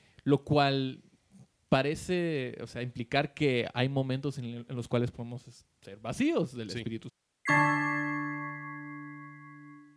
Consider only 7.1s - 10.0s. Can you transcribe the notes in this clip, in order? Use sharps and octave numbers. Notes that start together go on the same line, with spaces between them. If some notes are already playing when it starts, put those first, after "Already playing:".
D3 D4 C#6 G#6 B6 C7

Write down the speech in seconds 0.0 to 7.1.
lo cual parece o sea, implicar que hay momentos en, los cuales podemos ser vacíos del Espíritu